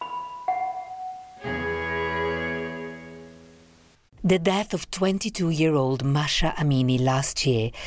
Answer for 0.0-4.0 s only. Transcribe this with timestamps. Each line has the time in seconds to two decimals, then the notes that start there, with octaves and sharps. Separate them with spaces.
0.01 B5
0.48 F#5
1.39 E2 G#4 C#5